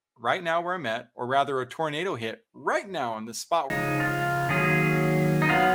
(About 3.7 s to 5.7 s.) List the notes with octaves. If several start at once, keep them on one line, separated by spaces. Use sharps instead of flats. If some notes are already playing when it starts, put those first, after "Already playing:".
Already playing: C#3 F3 G#3 D#4
F4
D#3 F#3 A#3 C#4 G#4
D#4
F#3 B3 F4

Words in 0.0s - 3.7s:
right now where I'm at, or rather a tornado hit right now in the spot